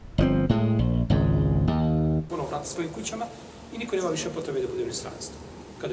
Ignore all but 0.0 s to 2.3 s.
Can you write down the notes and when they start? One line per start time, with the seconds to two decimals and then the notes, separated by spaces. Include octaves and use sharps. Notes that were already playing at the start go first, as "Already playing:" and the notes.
0.18 G1 F3 C4
0.49 A2 G#3
0.79 A#1
1.10 G#1 C#2 G#2
1.68 D#2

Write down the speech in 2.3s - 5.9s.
ponovo vrati svojim kućama i niko nema više potrebe da bude u stranstvu. Kada